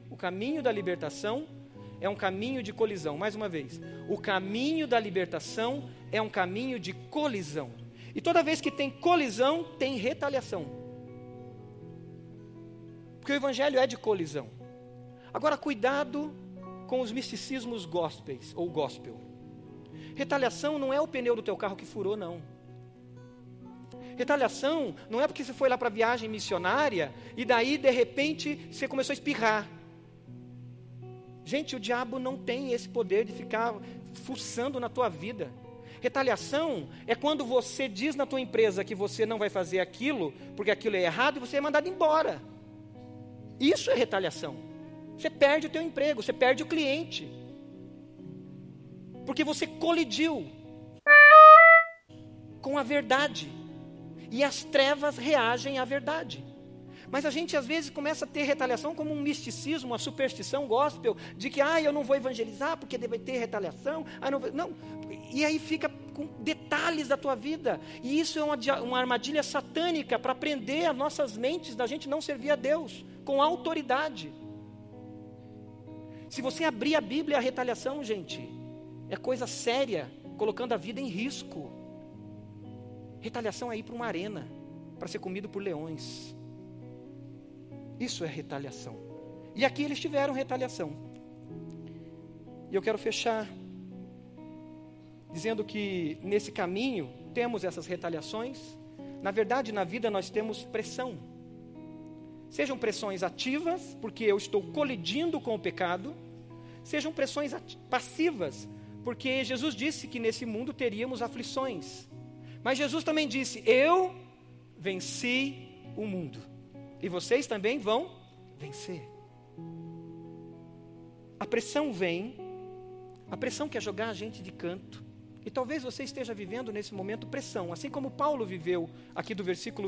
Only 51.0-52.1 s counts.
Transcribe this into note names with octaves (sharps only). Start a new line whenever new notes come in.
D5
D#5
E5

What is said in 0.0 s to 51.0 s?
O caminho da libertação é um caminho de colisão. Mais uma vez, o caminho da libertação é um caminho de colisão. E toda vez que tem colisão, tem retaliação. Porque o evangelho é de colisão. Agora, cuidado com os misticismos gospels ou gospel. Retaliação não é o pneu do teu carro que furou, não. Retaliação não é porque você foi lá para viagem missionária e daí de repente você começou a espirrar. Gente, o diabo não tem esse poder de ficar fuçando na tua vida. Retaliação é quando você diz na tua empresa que você não vai fazer aquilo, porque aquilo é errado, e você é mandado embora. Isso é retaliação. Você perde o teu emprego, você perde o cliente. Porque você colidiu